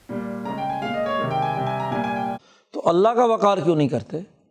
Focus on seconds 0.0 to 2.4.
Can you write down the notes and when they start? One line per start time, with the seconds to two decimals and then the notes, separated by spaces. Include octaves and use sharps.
0.09 A#2 G3
0.45 C#3 A#5
0.50 G#3
0.58 G5
0.70 G#5
0.82 A#2 G#3 F5
0.94 D#5
1.06 C#5
1.18 C3 D#3 G#3
1.31 G5
1.42 G#5
1.55 C3 G3 G5
1.66 G#5
1.80 A#5
1.91 A#2 G3 G#5
2.04 G#5
2.16 G5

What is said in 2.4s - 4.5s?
تو اللہ کا وقار کیوں نہیں کرتے؟